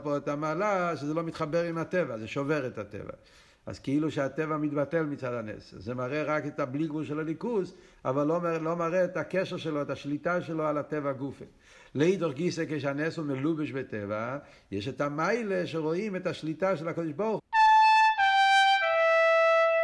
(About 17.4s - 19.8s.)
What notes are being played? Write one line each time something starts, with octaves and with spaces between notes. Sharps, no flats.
A5
G5
E5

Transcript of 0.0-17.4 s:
פה את המעלה שזה לא מתחבר עם הטבע, זה שובר את הטבע. אז כאילו שהטבע מתבטל מצד הנס. זה מראה רק את הבלי גבול של הליכוס, אבל לא מראה, לא מראה את הקשר שלו, את השליטה שלו על הטבע גופה. לאידור גיסא כשהנס הוא מלובש בטבע, יש את המיילה שרואים את השליטה של הקדוש ברוך